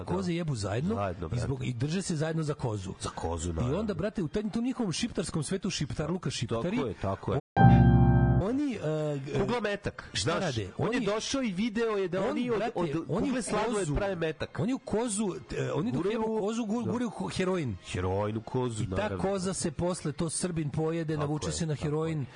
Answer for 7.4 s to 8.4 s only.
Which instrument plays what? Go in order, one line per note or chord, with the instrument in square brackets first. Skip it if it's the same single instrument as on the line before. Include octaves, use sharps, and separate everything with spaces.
[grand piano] C2 A#2 F3 G5